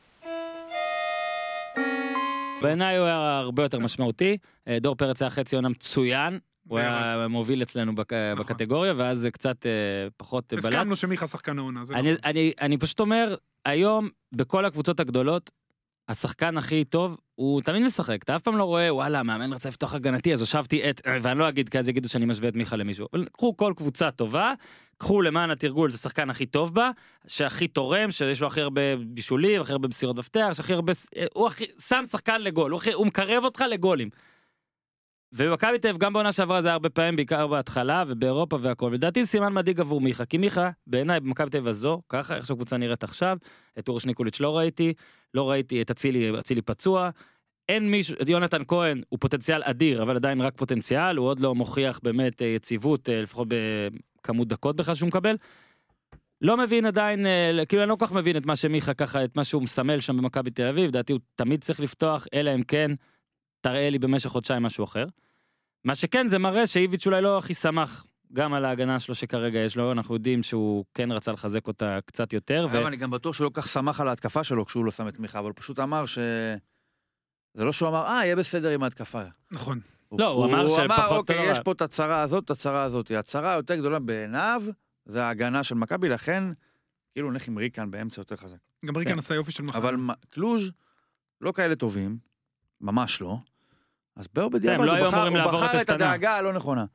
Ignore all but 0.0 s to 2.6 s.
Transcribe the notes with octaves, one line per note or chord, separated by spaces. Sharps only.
E4
D#5 F5
C4 C#4 A#4 A#6
C6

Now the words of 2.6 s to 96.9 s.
בעיניי הוא היה הרבה יותר משמעותי. אה, דור פרץ היה חצי עונה מצוין. הוא היה מוביל אצלנו בק- נכון. בקטגוריה ואז זה קצת אה, פחות אה, בלט. הסכמנו שמיכה שחקן העונה, אני, נכון. אני, אני פשוט אומר, היום בכל הקבוצות הגדולות, השחקן הכי טוב הוא תמיד משחק אתה אף פעם לא רואה וואלה מאמן רצה לפתוח הגנתי אז הושבתי את ואני לא אגיד כי אז יגידו שאני משווה את מיכה למישהו אבל קחו כל קבוצה טובה קחו למען התרגול את השחקן הכי טוב בה שהכי תורם שיש לו הכי הרבה בישולים הכי הרבה מסירות מפתח שהכי הרבה הוא הכי שם שחקן לגול הוא, הכי, הוא מקרב אותך לגולים. ובמכבי תל אביב גם בעונה שעברה זה הרבה פעמים בעיקר בהתחלה ובאירופה והכל ולדעתי סימן מדאיג עבור מיכה כי מיכה בעיניי במכבי תל אביב הזו ככה איך שהקבוצה נראית עכשיו את אורי שניקוליץ' לא ראיתי לא ראיתי את אצילי אצילי פצוע. אין מישהו יונתן כהן הוא פוטנציאל אדיר אבל עדיין רק פוטנציאל הוא עוד לא מוכיח באמת אה, יציבות אה, לפחות בכמות דקות בכלל שהוא מקבל. לא מבין עדיין אה, כאילו אני לא כל כך מבין את מה שמיכה ככה את מה שהוא מסמל שם במכבי תל אביב לדעתי הוא תמיד צריך לפתוח אלא אם כן תראה לי במשך חודשיים משהו אחר. מה שכן זה מראה שאיביץ' אולי לא הכי שמח גם על ההגנה שלו שכרגע יש לו אנחנו יודעים שהוא כן רצה לחזק אותה קצת יותר. ו... אבל אני גם בטוח שהוא לא כל כך שמח על ההתקפה שלו כשהוא לא שם את מיכה, אבל הוא פשוט אמר ש... זה לא שהוא אמר, אה, יהיה בסדר עם ההתקפה. נכון. לא, הוא אמר שפחות אוקיי, טובה. יש פה את הצרה הזאת, את הצרה הזאת. הצרה היותר גדולה בעיניו, זה ההגנה של מכבי, לכן, כאילו נלך עם ריקן באמצע יותר חזק. גם ריקן כן. עשה יופי של מחר. אבל קלוז' לא כאלה טובים, ממש לא. אז באו בדיעבד, הם לא הוא היו בחר- אמורים הוא לעבור את בחר את. הדאגה הלא נכונה.